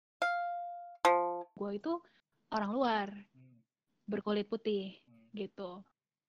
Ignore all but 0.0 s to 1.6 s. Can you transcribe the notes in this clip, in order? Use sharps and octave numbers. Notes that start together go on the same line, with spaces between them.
F5
F3